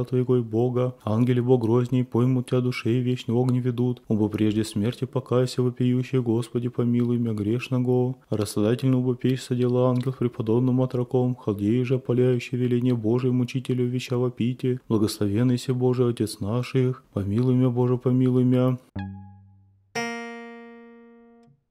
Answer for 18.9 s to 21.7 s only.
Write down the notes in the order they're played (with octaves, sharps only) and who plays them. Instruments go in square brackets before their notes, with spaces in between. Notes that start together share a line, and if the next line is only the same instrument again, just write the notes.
[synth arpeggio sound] G2 G#5
[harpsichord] A#3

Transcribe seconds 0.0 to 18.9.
Твоего и Бога. Ангели Бог грозней, поймут тебя душе и вечный огонь ведут, оба прежде смерти покайся вопию всемогущий Господи, помилуй меня грешного. Рассадательного бопейся дела ангел преподобным отроком, халдеи же опаляющий веление Божие мучителю вещава пите, благословенный се Божий Отец наших, помилуй меня, Боже, помилуй меня.